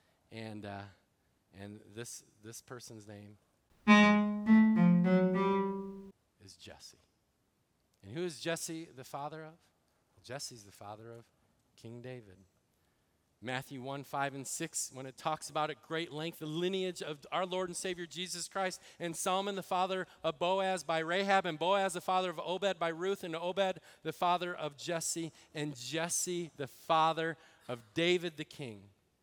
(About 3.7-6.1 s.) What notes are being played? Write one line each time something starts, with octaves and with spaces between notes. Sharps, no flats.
G#3
A3
F3
F#3
G3